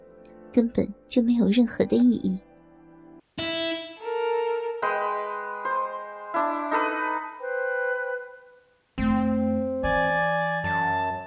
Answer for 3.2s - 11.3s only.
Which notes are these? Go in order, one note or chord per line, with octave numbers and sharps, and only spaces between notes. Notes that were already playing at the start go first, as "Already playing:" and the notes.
E4
A4 A#4
G#3 B4 G5
C5
D4 E4
D#4 A4 B4
B4 C5 G5
F2 A3 C4
E3 D5 G#5
F#2 A5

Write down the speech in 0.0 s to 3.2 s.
根本就没有任何的意义。